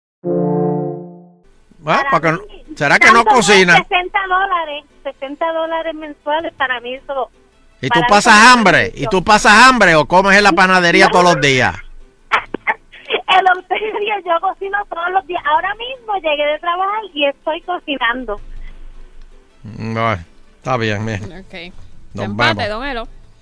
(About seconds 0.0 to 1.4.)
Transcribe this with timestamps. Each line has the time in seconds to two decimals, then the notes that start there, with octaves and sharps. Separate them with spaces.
0.25 D3 F3